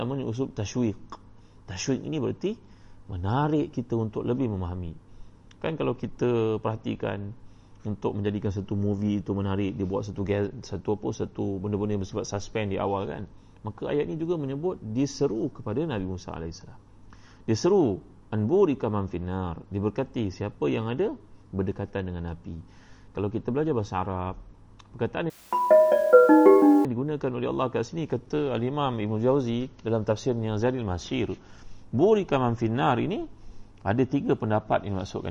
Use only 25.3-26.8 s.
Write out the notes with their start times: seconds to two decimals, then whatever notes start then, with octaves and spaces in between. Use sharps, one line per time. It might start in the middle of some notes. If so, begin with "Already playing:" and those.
25.53 B5
25.71 D#5
25.92 D5
26.13 B4
26.29 D#4
26.46 G4
26.62 D4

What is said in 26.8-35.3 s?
yang digunakan oleh Allah kat sini kata al-Imam Ibn Jauzi dalam tafsirnya Zalil Masir burika man finnar ini ada tiga pendapat yang masukkan